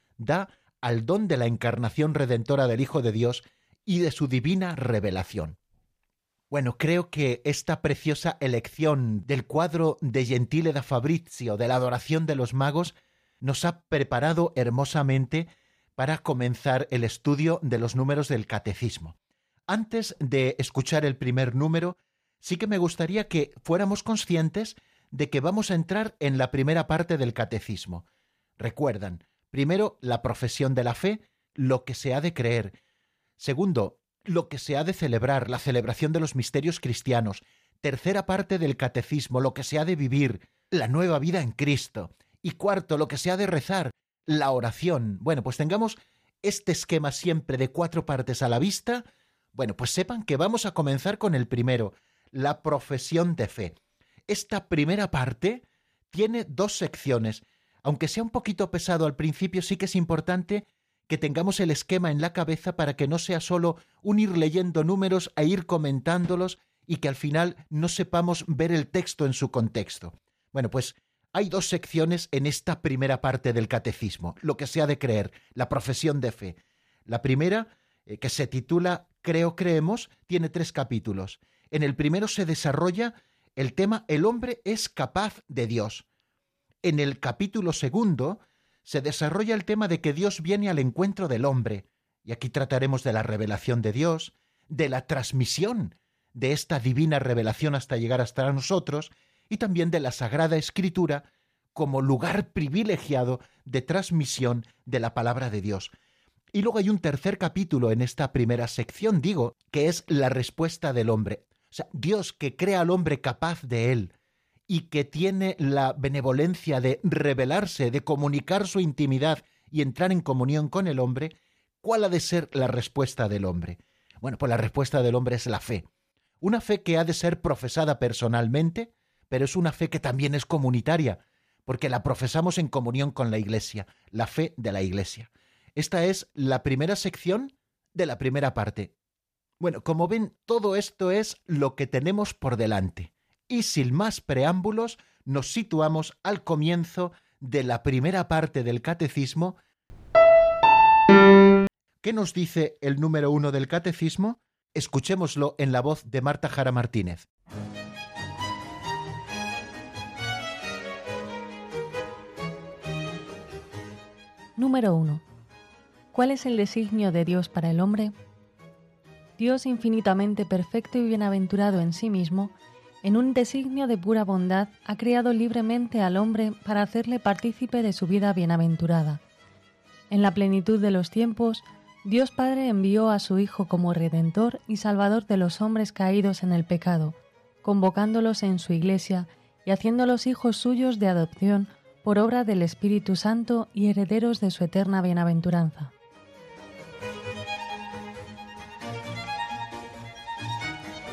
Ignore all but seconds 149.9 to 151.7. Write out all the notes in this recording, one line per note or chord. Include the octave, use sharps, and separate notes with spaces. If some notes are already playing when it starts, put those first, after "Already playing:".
E5
A5
G3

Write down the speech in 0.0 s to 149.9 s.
da al don de la encarnación redentora del Hijo de Dios y de su divina revelación. Bueno, creo que esta preciosa elección del cuadro de Gentile da Fabrizio de la adoración de los magos nos ha preparado hermosamente para comenzar el estudio de los números del catecismo. Antes de escuchar el primer número, sí que me gustaría que fuéramos conscientes de que vamos a entrar en la primera parte del catecismo. Recuerdan, primero, la profesión de la fe, lo que se ha de creer. Segundo, lo que se ha de celebrar, la celebración de los misterios cristianos. Tercera parte del catecismo, lo que se ha de vivir, la nueva vida en Cristo. Y cuarto, lo que se ha de rezar, la oración. Bueno, pues tengamos este esquema siempre de cuatro partes a la vista bueno, pues sepan que vamos a comenzar con el primero, la profesión de fe. Esta primera parte tiene dos secciones. Aunque sea un poquito pesado al principio, sí que es importante que tengamos el esquema en la cabeza para que no sea solo un ir leyendo números e ir comentándolos y que al final no sepamos ver el texto en su contexto. Bueno, pues hay dos secciones en esta primera parte del catecismo, lo que se ha de creer, la profesión de fe. La primera, eh, que se titula Creo, creemos, tiene tres capítulos. En el primero se desarrolla el tema El hombre es capaz de Dios. En el capítulo segundo se desarrolla el tema de que Dios viene al encuentro del hombre. Y aquí trataremos de la revelación de Dios, de la transmisión de esta divina revelación hasta llegar hasta nosotros, y también de la Sagrada Escritura como lugar privilegiado de transmisión de la palabra de Dios. Y luego hay un tercer capítulo en esta primera sección, digo, que es la respuesta del hombre. O sea, Dios que crea al hombre capaz de él y que tiene la benevolencia de revelarse, de comunicar su intimidad y entrar en comunión con el hombre, ¿cuál ha de ser la respuesta del hombre? Bueno, pues la respuesta del hombre es la fe. Una fe que ha de ser profesada personalmente, pero es una fe que también es comunitaria, porque la profesamos en comunión con la Iglesia, la fe de la Iglesia. Esta es la primera sección de la primera parte. Bueno, como ven, todo esto es lo que tenemos por delante. Y sin más preámbulos, nos situamos al comienzo de la primera parte del catecismo.